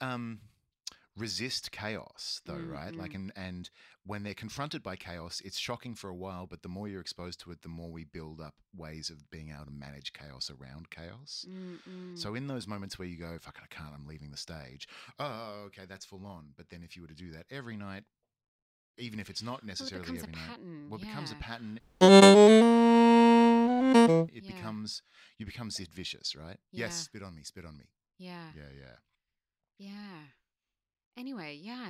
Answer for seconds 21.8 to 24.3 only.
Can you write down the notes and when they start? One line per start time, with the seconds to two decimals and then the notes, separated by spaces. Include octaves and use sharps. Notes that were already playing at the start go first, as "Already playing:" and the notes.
22.01 F#3
22.09 G3
22.22 G3
22.35 G#3
22.48 A3
22.62 A#3
23.67 B3
23.81 C4
23.94 A#3
24.07 E3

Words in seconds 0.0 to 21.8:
um, resist chaos, though, Mm, right? Like, and and when they're confronted by chaos, it's shocking for a while, but the more you're exposed to it, the more we build up ways of being able to manage chaos around chaos. mm, mm. So in those moments where you go, "Fuck, I can't," I'm leaving the stage. Oh, okay, that's full on. But then if you were to do that every night, even if it's not well, it necessarily becomes a every night, pattern well, it becomes a yeah. pattern.